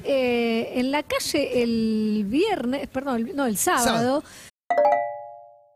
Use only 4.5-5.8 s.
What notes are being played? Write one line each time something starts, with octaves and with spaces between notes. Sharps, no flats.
F5
D5
G#5
F5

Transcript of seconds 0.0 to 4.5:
eh, en la calle el viernes, perdón, el- no, el sábado, Sábado.